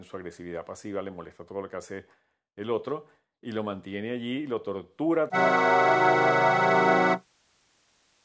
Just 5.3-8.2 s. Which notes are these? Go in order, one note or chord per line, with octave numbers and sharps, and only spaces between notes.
C3 D#3 F#3 E5 F#5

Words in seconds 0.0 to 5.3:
su agresividad pasiva, le molesta todo lo que hace el otro y lo mantiene allí, lo tortura